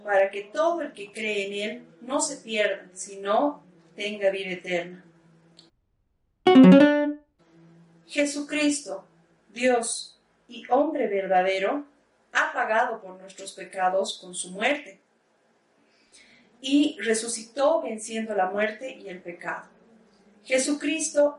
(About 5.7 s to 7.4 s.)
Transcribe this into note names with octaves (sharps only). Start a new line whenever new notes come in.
F#4
C4
F#3
C#4
D4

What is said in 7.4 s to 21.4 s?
Jesucristo, Dios y hombre verdadero, ha pagado por nuestros pecados con su muerte y resucitó venciendo la muerte y el pecado. Jesucristo